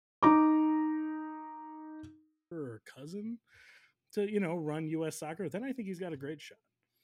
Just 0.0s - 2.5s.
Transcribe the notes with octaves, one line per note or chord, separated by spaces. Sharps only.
D#4 A#5 D6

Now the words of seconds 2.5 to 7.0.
or cousin to, you know, run US soccer. Then I think he's got a great shot.